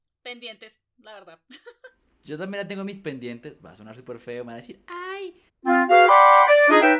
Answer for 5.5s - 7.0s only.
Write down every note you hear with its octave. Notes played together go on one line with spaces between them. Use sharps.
C4 F4
F#4 G#4 B4 F5
D5 F#5 G5 B5 C6 D6
D5
D4 D#4 F4 G#4 D#5
D#4 B4 C#5 E5 G5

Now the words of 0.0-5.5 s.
pendientes, la verdad. Yo también la tengo en mis pendientes. Va a sonar súper feo. Me van a decir, ¡ay!